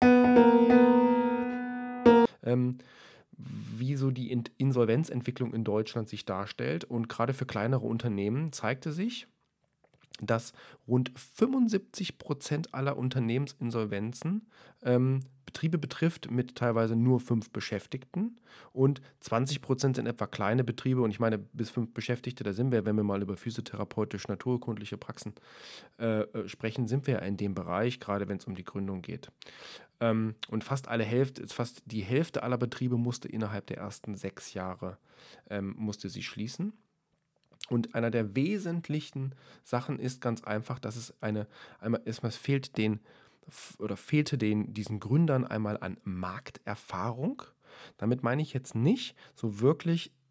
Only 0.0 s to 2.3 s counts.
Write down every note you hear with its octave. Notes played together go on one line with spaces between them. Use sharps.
B3
B3
A#3
B3
A#3